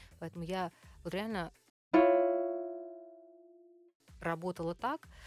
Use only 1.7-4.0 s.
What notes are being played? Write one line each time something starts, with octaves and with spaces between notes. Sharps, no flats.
E4 F4 C#5